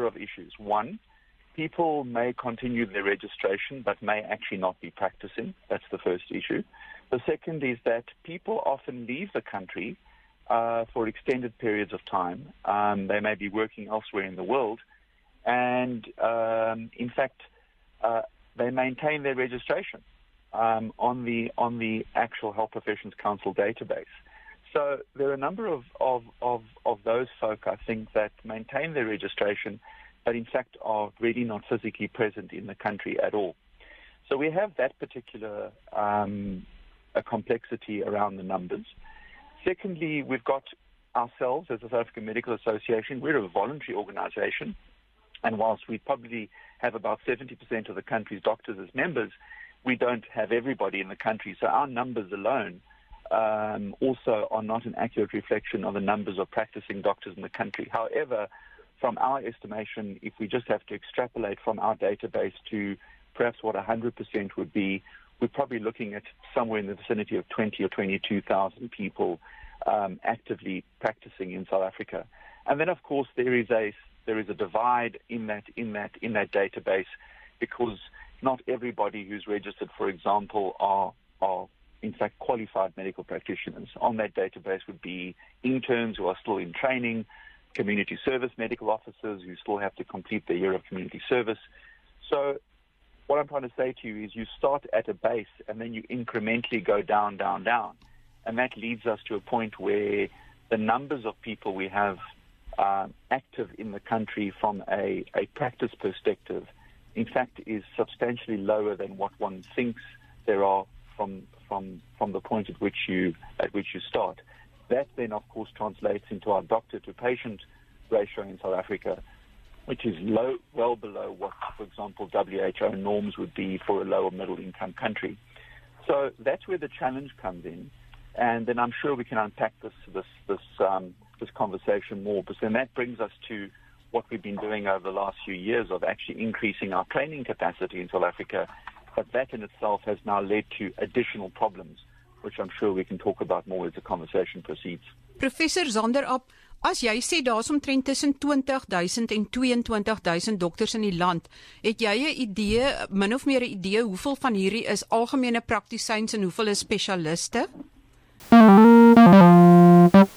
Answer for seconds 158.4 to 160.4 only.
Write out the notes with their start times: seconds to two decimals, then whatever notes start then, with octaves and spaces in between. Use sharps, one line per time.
158.52 A#3
158.61 A3
158.68 G3
158.78 A3
158.84 A#3
159.17 A#3
159.26 F3
159.33 G3
159.41 F3
160.14 G3